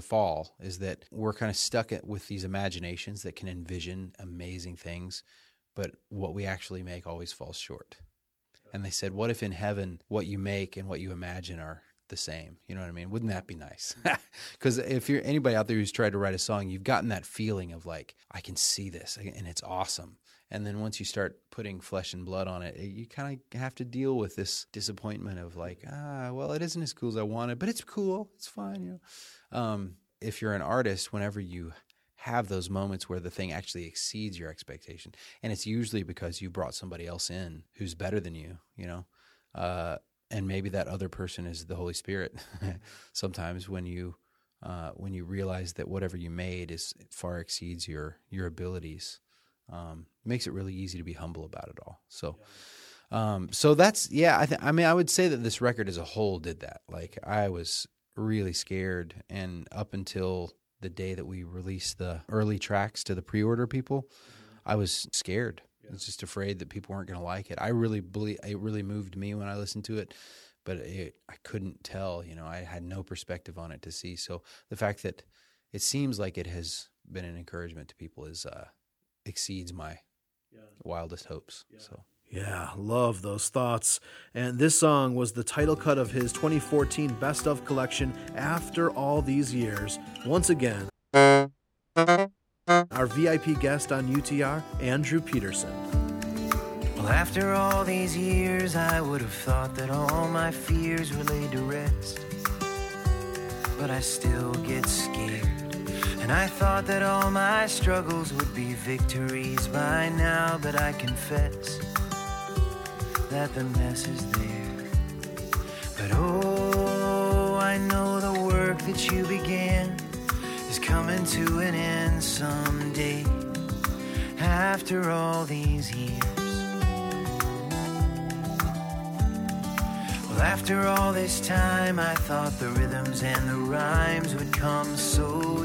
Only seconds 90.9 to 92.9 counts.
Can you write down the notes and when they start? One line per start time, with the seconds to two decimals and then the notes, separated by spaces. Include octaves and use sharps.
91.15 C#3
91.97 E3
92.07 F3
92.17 G3
92.69 F3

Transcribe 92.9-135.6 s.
our VIP guest on UTR, Andrew Peterson. Well, after all these years, I would have thought that all my fears were laid to rest. But I still get scared. And I thought that all my struggles would be victories by now, but I confess that the mess is there. But oh, I know the work that you began is coming to an end someday after all these years. Well, after all this time, I thought the rhythms and the rhymes would come so